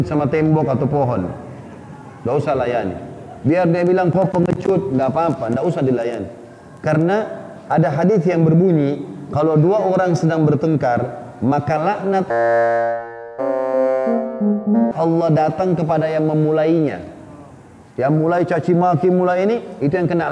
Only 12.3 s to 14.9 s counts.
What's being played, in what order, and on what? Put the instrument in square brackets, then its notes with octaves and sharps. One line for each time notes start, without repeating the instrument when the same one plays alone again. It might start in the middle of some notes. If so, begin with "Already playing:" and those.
Already playing: [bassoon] A#2
[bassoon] C3 [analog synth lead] C#4
[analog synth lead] C4
A#3
G#3
G#3
[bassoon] A#2 [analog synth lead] A#3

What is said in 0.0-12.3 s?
sama tembok atau pohon. Gak usah layani. biar dia bilang kau pengecut, nggak apa-apa, nggak usah dilayani. Karena ada hadis yang berbunyi, kalau dua orang sedang bertengkar, maka laknat